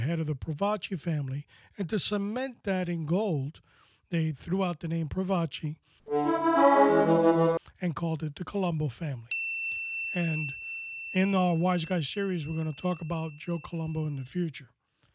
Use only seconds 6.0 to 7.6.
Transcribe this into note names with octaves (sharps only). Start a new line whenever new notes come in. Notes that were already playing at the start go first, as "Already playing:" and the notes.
D3
E4
E4
C#4
G#3
E3
E3
E3
E3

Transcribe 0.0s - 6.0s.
head of the Profaci family. And to cement that in gold, they threw out the name Profaci